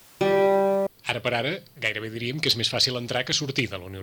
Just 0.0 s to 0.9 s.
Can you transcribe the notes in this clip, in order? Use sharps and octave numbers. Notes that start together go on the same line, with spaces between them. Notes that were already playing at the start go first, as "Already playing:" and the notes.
G3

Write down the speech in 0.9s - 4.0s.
Ara per ara, gairebé diríem que és més fàcil entrar que sortir de la Unió